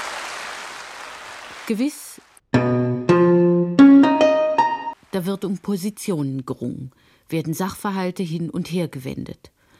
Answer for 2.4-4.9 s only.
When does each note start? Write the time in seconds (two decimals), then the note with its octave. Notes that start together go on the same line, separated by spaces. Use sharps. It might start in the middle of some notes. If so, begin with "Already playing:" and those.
2.54 B2
3.09 F3
3.79 C#4
4.03 D#4
4.21 D#5
4.58 A#5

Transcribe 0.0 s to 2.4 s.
Gewiss,